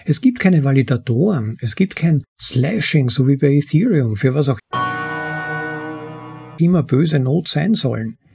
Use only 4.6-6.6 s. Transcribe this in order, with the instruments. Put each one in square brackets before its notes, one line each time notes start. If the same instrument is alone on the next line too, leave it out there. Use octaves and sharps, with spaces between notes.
[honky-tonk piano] B1 G2 B2 [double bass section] D#3 [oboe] F#4 [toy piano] C#6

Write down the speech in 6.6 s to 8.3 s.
immer böse Nodes sein sollen.